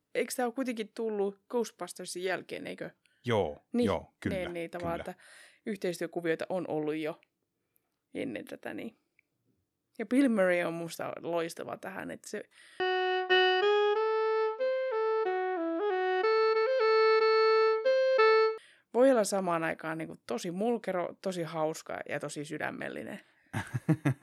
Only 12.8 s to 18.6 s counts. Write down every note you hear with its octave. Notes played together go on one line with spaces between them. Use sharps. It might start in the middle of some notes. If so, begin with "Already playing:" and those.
Already playing: F#4
F#4
G#4
A4
C5
A4
F#4
E4
G#4
F#4
A4
A4
C5
A4
A4
C5
A4